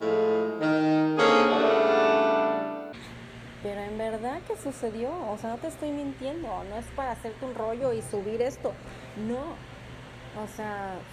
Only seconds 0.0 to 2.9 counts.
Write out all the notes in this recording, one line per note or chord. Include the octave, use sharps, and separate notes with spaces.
A2 F3 G#3
D#3
D3 A#3 C4 C#4 G#4
E2 C#3 G3 A3 D4 F#5